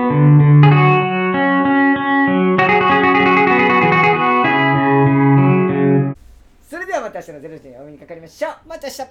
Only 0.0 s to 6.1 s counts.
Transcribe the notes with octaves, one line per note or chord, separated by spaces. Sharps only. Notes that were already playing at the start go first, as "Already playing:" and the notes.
Already playing: B3 F#4
D3
D3
G#4
F#3 F#4
F#3
C#4
C#4
C#4
F#3
F#3 F#4
G#4
F#4
C#4 G#4
F#4
G#4
F#3
F#4
G#4
B3 F#4
G#4
F#4
E3 G#4
F#4
G#4
B3 F#4
C#3 E4 G#4
C#3
C#3
F#3
C#3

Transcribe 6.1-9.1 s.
それではまた明日の0時にお目にかかりましょう。また明日。